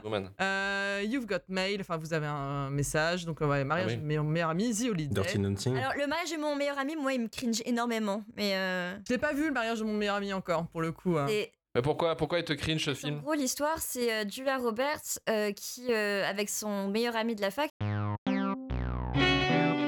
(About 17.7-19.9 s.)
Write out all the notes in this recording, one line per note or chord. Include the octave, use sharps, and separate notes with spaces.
G#2
G3 C4
B1
C#3 C#4 F#4
E3 B3 D4 G4